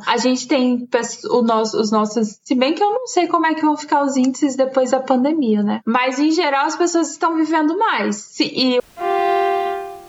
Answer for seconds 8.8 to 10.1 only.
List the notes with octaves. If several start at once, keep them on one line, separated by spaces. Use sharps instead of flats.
F4 G4